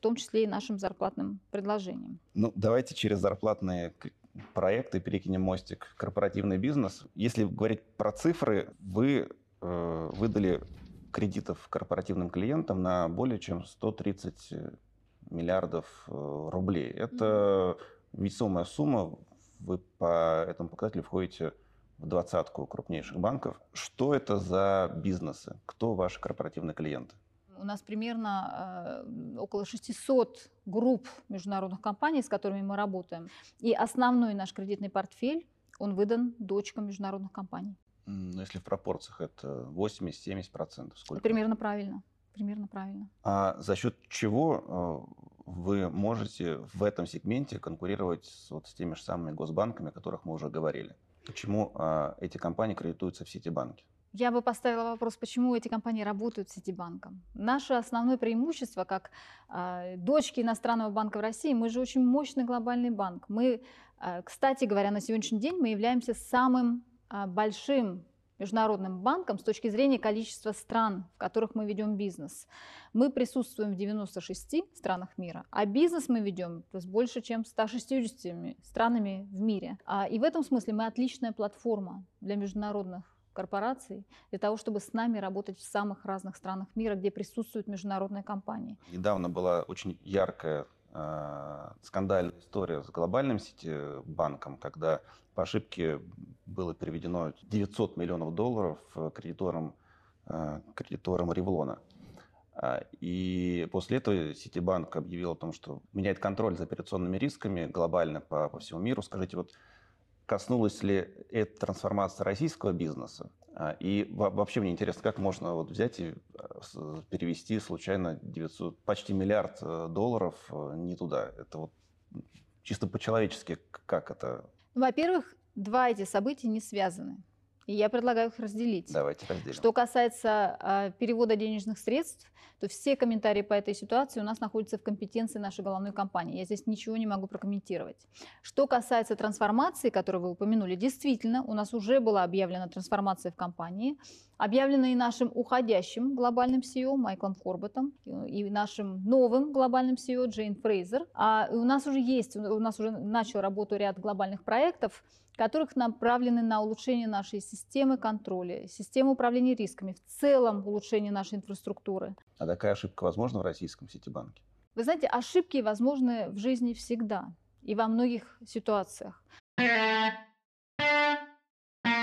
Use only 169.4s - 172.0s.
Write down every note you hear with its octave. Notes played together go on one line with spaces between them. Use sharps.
B3
A#3
A3
D4
A#3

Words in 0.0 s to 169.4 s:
том числе и нашим зарплатным предложением. Ну, давайте через зарплатные проекты перекинем мостик корпоративный бизнес. Если говорить про цифры, вы э, выдали кредитов корпоративным клиентам на более чем 130 миллиардов э, рублей. Это весомая сумма. Вы по этому показателю входите в двадцатку крупнейших банков. Что это за бизнесы? Кто ваши корпоративные клиенты? У нас примерно э, около 600 групп международных компаний, с которыми мы работаем. И основной наш кредитный портфель, он выдан дочкам международных компаний. Ну, если в пропорциях это 80-70%, сколько? Примерно правильно. Примерно правильно. А за счет чего э, вы можете в этом сегменте конкурировать с, вот, с теми же самыми госбанками, о которых мы уже говорили? Почему э, эти компании кредитуются в Ситибанке? Я бы поставила вопрос, почему эти компании работают с Ситибанком. Наше основное преимущество, как э, дочки иностранного банка в России, мы же очень мощный глобальный банк. Мы, э, кстати говоря, на сегодняшний день мы являемся самым большим международным банком с точки зрения количества стран, в которых мы ведем бизнес. Мы присутствуем в 96 странах мира, а бизнес мы ведем с больше, чем 160 странами в мире. А, и в этом смысле мы отличная платформа для международных корпораций для того, чтобы с нами работать в самых разных странах мира, где присутствуют международные компании. Недавно была очень яркая скандальная история с глобальным сити-банком, когда по ошибке было переведено 900 миллионов долларов кредиторам, э, кредиторам Ревлона. А, и после этого Ситибанк объявил о том, что меняет контроль за операционными рисками глобально по, по всему миру. Скажите, вот коснулась ли эта трансформация российского бизнеса? А, и вообще мне интересно, как можно вот взять и а, перевести случайно 900, почти миллиард э, долларов э, не туда? Это вот чисто по-человечески как это? Во-первых, два эти события не связаны. И я предлагаю их разделить. Давайте разделим. Что касается э, перевода денежных средств, то все комментарии по этой ситуации у нас находятся в компетенции нашей головной компании. Я здесь ничего не могу прокомментировать. Что касается трансформации, которую вы упомянули, действительно, у нас уже была объявлена трансформация в компании, объявлена и нашим уходящим глобальным CEO Майклом Хорбатом, и нашим новым глобальным CEO Джейн Фрейзер. А у нас уже есть, у нас уже начал работу ряд глобальных проектов, которых направлены на улучшение нашей системы контроля, системы управления рисками, в целом улучшение нашей инфраструктуры. А такая ошибка возможна в российском Ситибанке? Вы знаете, ошибки возможны в жизни всегда и во многих ситуациях.